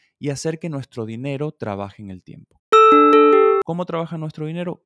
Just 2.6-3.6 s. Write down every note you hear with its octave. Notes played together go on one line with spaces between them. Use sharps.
A4 E6
D4
A4
G4